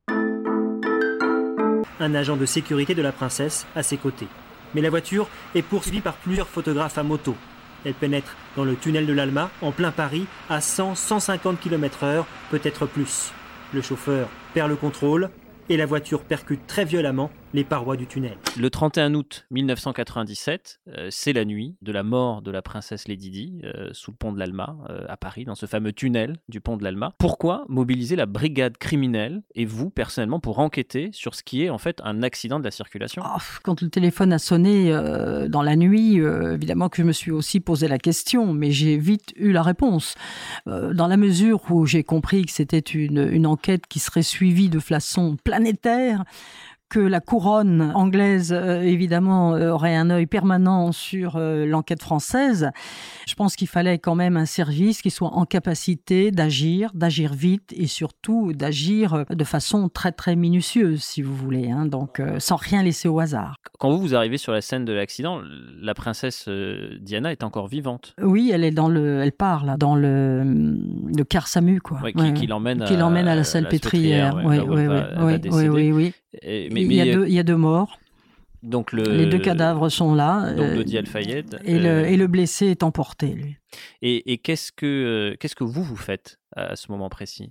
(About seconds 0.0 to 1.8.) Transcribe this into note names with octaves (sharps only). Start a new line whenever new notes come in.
A3 C4 E4 A4 A6
A3 C4 E4 A4
C4 E4 A4 A6
G6
C4 E4 A4 F6
A3 D4 A4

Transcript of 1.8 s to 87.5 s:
un agent de sécurité de la princesse à ses côtés. Mais la voiture est poursuivie par plusieurs photographes à moto. Elle pénètre dans le tunnel de l'Alma, en plein Paris, à 100-150 km/h, peut-être plus. Le chauffeur perd le contrôle et la voiture percute très violemment les parois du tunnel. Le 31 août 1997, euh, c'est la nuit de la mort de la princesse Lady Di euh, sous le pont de l'Alma euh, à Paris, dans ce fameux tunnel du pont de l'Alma. Pourquoi mobiliser la brigade criminelle et vous personnellement pour enquêter sur ce qui est en fait un accident de la circulation? Oh, Quand le téléphone a sonné dans la nuit, évidemment que je me suis aussi posé la question, mais j'ai vite eu la réponse. dans la mesure où j'ai compris que c'était une, une enquête qui serait suivie de façon planétaire, que la couronne anglaise, euh, évidemment, euh, aurait un œil permanent sur euh, l'enquête française. Je pense qu'il fallait quand même un service qui soit en capacité d'agir, d'agir vite et surtout d'agir de façon très très minutieuse, si vous voulez, hein, donc sans rien laisser au hasard. Quand vous vous arrivez sur la scène de l'accident, la princesse Diana est encore vivante. Oui, elle est dans le, elle part là, dans le, le car Samu quoi. qui, l'emmène à, à, la salle pétrière. Oui, oui, oui, il, y a deux, morts. Donc le, les deux cadavres sont là. Donc Dodi Al-Fayed. Et, le, et le blessé est emporté, lui. Et, qu'est-ce que euh, qu'est-ce que vous vous faites à ce moment précis?